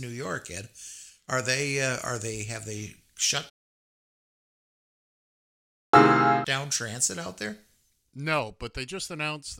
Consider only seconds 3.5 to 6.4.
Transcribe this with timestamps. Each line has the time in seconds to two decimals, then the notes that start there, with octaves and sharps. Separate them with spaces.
5.93 A2 C3 D#3 G#4 F5 E6